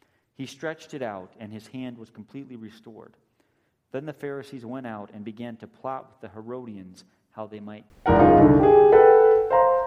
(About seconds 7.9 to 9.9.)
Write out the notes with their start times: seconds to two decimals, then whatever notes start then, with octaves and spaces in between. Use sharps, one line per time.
8.06 E1 E3 A#4 F#5
8.19 F#2 C#3 D#4 F4
8.38 C2 D3
8.59 G4 G#4
8.92 A4 B4 F#5 G5
9.50 C5 F5 A#5 C6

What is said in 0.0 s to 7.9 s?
He stretched it out, and his hand was completely restored. Then the Pharisees went out and began to plot with the Herodians how they might